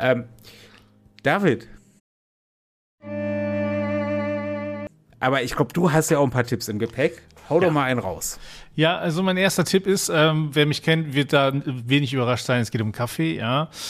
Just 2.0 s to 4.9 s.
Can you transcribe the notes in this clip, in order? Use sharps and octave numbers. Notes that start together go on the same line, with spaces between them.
G#2 D4